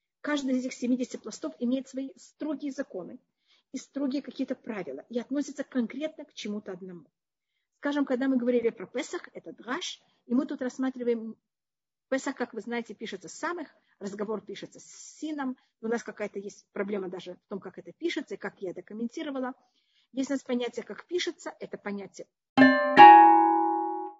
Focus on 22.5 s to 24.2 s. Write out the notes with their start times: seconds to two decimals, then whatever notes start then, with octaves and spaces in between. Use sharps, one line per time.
22.57 C4 D5
22.97 E4 F#4 G#5 A#5